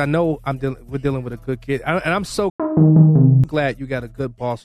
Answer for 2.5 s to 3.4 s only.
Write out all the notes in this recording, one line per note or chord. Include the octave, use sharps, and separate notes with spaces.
D#4
D#3
D#3
C3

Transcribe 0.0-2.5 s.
I know I'm dealing. We're dealing with a good kid, I, and I'm so